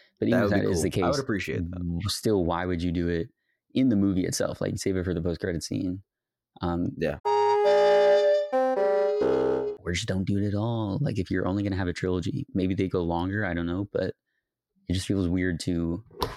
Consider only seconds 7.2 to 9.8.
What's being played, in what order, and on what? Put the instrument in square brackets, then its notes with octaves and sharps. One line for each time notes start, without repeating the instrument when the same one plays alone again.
[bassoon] G#4 [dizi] A#5
[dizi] D5
[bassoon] C4
[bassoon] G3 [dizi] G#4
[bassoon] C2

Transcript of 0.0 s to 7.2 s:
But even That if that is the case, I would appreciate that. still, why would you do it in the movie itself? Like, save it for the post credit scene. Um, Yeah.